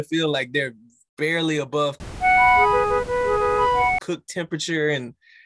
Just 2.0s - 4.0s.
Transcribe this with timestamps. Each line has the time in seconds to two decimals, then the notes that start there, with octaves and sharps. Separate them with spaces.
2.21 F#5
2.38 B5
2.55 G#4
2.72 B4
2.89 B4
3.06 B4
3.23 G#4
3.40 B4
3.58 B5
3.75 F#5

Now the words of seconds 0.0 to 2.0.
to feel like they're barely above